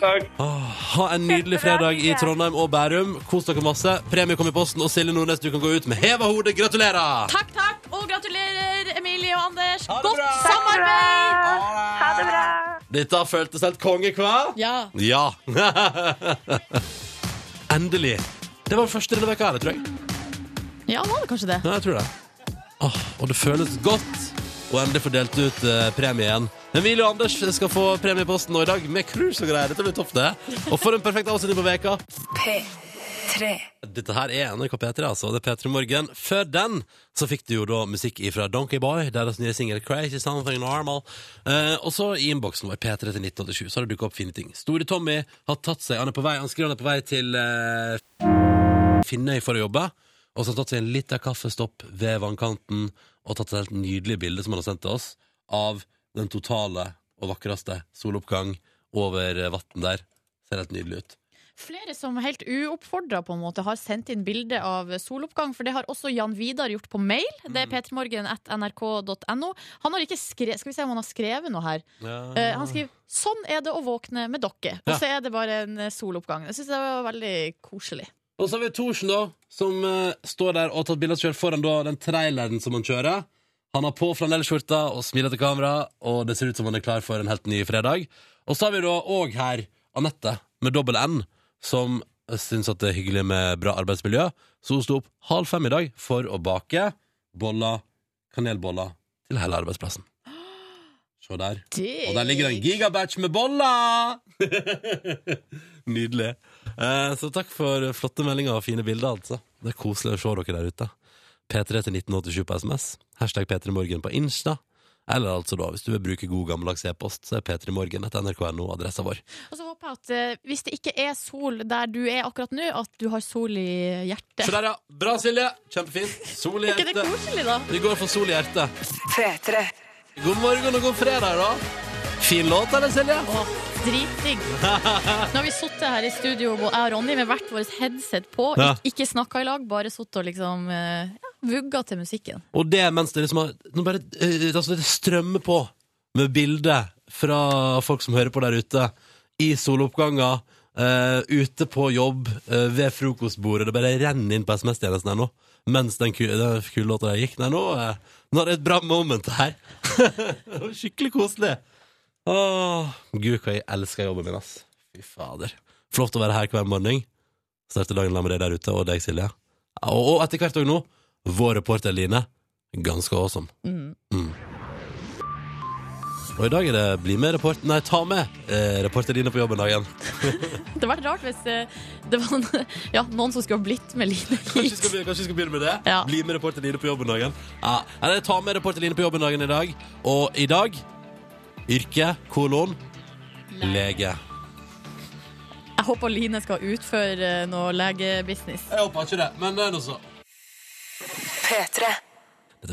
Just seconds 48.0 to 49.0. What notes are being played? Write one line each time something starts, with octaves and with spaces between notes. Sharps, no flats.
F2 G#2 D#4 F4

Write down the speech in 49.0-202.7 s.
Finnøy for å jobbe. Og så har han tatt seg en liten kaffestopp ved vannkanten og tatt et helt nydelig bilde som han har sendt til oss, av den totale og vakreste soloppgang over vann der. Ser helt nydelig ut. Flere som helt uoppfordra har sendt inn bilde av soloppgang, for det har også Jan Vidar gjort på mail. Det er p3morgen.nrk.no. Han har ikke skrevet Skal vi se om han har skrevet noe her. Eh, han skriver 'Sånn er det å våkne med dere'. Og Ja. så er det bare en soloppgang. Jeg syns det var veldig koselig. Og så har vi Thorsen, da, som eh, står der og har tatt bilde av seg selv foran da, den traileren som han kjører. Han har på flanellskjorta og smiler til kamera, og det ser ut som han er klar for en helt ny fredag. Og så har vi da òg her Anette med dobbel N, som syns at det er hyggelig med bra arbeidsmiljø. Så hun sto opp halv fem i dag for å bake boller, kanelboller, til hele arbeidsplassen. Se der. Og der ligger det en gigabatch med boller! Nydelig. Eh, så takk for flotte meldinger og fine bilder, altså. Det er koselig å se dere der ute. P3 til 1987 på SMS. Hashtag P3morgen på Insta. Eller altså da, hvis du vil bruke god gammeldags e-post, så er p3morgen etter nrk.no adressa vår. Og så håper jeg at eh, hvis det ikke er sol der du er akkurat nå, at du har sol i hjertet. Så der, ja. Bra, Silje. Kjempefint. Sol i Er ikke det hjertet. koselig, da? Vi går for sol i hjertet. P3. God morgen og god fredag, da. Fin låt, eller, Silje? Åh, dritdigg. Nå har vi sittet her i studio, og jeg og Ronny, med hvert vårt headset på. Ja. Ik ikke snakka i lag, bare sittet og liksom eh, ja, vugga til musikken. Og det mens det liksom har Nå bare eh, altså det strømmer på med bilder fra folk som hører på der ute, i soloppganger, Uh, ute på jobb, uh, ved frokostbordet. Det bare renner inn på SMS-tjenesten her nå. Mens den ku- den kule låta der gikk. Nei, nå, eh, nå er det et bra moment her. Skikkelig koselig. Åh, Gud, hva jeg elsker jobben min, ass. Fy fader. Flott å være her hver morgen. Starte dagen med deg der ute, og deg, Silje. Og, og etter hvert òg nå, vår reporter Line. Ganske awesome. Mm. Og i dag er det Bli med report... Nei, ta med eh, reporter Line på jobben dagen. Det hadde vært rart hvis eh, det var noen, ja, noen som skulle ha blitt med Line Kanskje vi hit. skal, kanskje vi skal begynne med det? Ja. Bli med reporter Line på jobben dagen. Ja, eller ta med reporter Line på jobben dagen i dag. Og i dag yrke, kolon, lege. Jeg håper Line skal utføre eh, noe legebusiness. Jeg håper ikke det, men det er noe så. P3. Dette